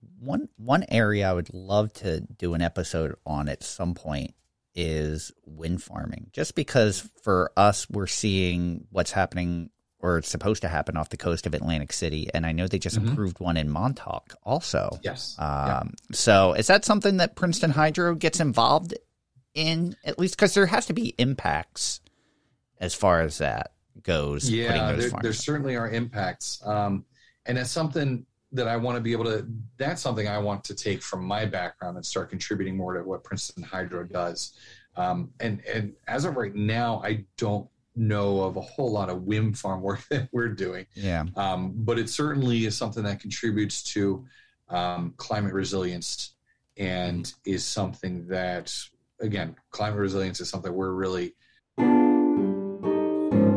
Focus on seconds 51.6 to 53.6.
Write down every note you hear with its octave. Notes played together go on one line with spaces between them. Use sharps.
A#3 B3 D4 F4 G#4
G3
D#4 G4 A4 C#5
G#2 D#3 F3 A#3 C#4 D4